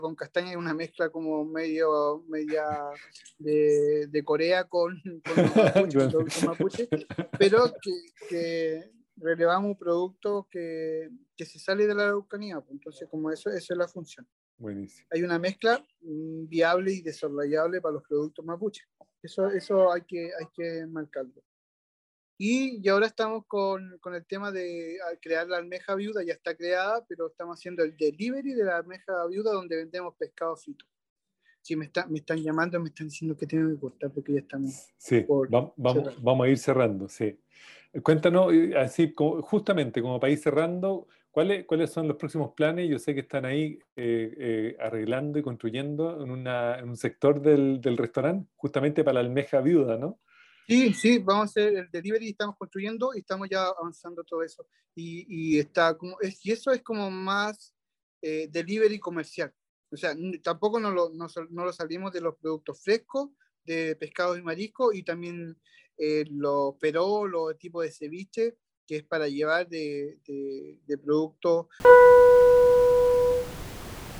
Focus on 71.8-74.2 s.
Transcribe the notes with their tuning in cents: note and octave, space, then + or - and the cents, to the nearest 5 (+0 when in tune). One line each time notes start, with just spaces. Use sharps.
B4 -5